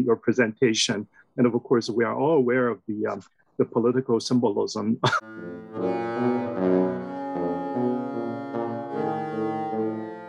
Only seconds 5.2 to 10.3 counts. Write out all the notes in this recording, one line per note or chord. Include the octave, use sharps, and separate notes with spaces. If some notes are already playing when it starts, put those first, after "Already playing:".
Already playing: A2
F2
A2
F#2 A#2
B2
G#2
A2
A#2
F#2 B2
C#3
F2
B2
A#2
A#2
A2 D#3
A2
A2 F3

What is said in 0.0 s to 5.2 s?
your presentation. And of course, we are all aware of the um, the political symbolism